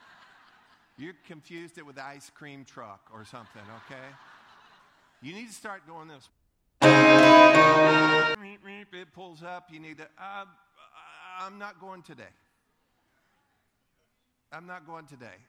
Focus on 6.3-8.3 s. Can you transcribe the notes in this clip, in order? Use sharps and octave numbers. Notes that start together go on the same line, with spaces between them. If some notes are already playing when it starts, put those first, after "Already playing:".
C#3 C4 D#4 G#4
E4 B4
D#3 D#4
A#4